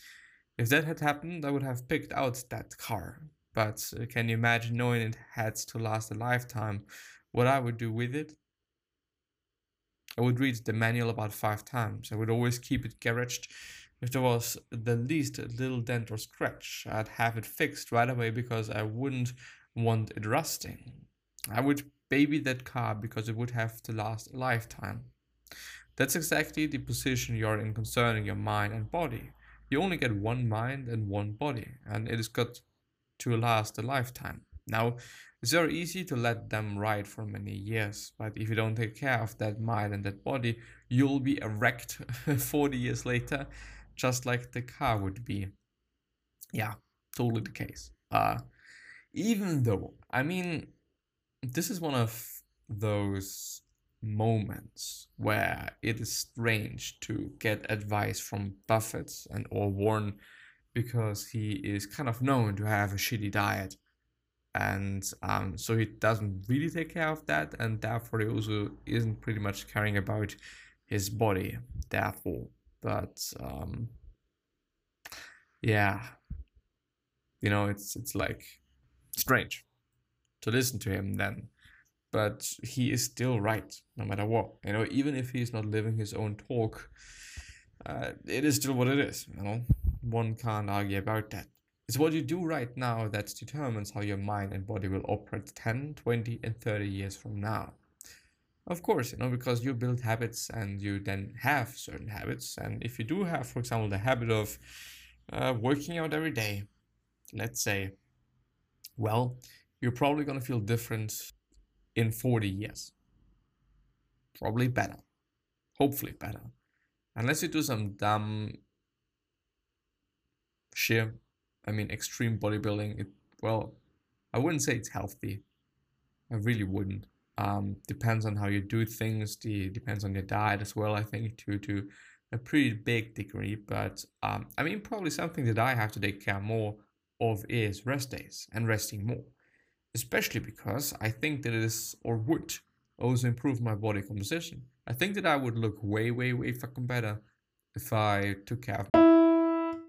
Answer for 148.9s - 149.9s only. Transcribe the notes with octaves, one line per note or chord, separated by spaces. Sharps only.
E4